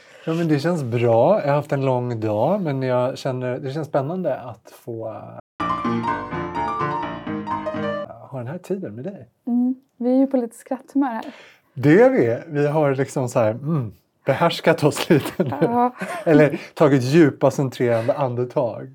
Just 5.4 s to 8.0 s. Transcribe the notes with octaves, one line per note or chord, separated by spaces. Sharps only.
A#1 D6
C6
D6
A#2 F3
A#5
G1 C6
F2 D3 F3
D2 A#5
D6
D3 F3 C6
A#5
A#1
G#2 D#3
A#5
G#1 C6
D#5
G#2 D#3
D5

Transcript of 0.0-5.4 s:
Ja, men det känns bra. Jag har haft en lång dag men jag känner, det känns spännande att få uh,